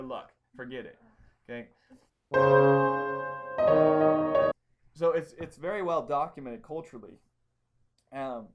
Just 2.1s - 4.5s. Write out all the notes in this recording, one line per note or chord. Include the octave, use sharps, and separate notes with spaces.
C#3 C5
D#5
D#3 C#5
D#5
C#5